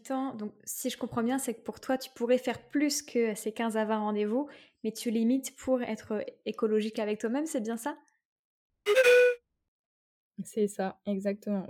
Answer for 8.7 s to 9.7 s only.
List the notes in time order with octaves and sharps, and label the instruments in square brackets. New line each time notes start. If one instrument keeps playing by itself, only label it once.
[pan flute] G#4
C5
B4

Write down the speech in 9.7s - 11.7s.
C'est ça, exactement.